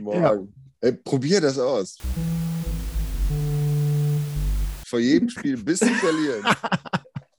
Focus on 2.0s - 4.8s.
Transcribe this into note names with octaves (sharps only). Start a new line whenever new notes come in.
B1
E3
G#1
G#1
F#1
D3
G1